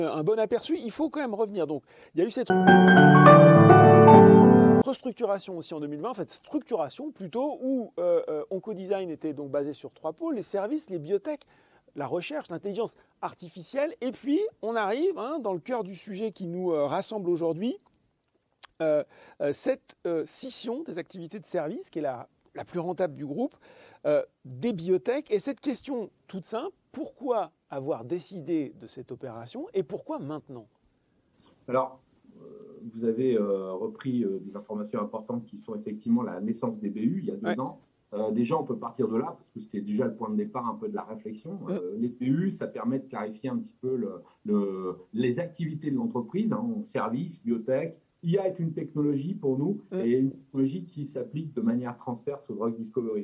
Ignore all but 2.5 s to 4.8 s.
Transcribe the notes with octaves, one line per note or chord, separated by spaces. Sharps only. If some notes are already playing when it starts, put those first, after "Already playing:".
Already playing: F#3 F#5 F#6
F#3 G5 G6
G6
D3 F#5 F#6
C#6
E3 D5 D6
A2
F#4 F#5
A3
A5
F#2 G4 G5
B3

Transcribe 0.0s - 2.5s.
un bon aperçu. Il faut quand même revenir. Donc, il y a eu cette